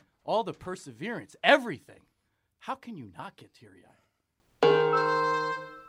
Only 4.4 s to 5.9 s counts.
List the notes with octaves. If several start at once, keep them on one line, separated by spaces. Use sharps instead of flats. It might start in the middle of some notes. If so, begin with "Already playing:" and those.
D#3 G#4 C5
C5 E6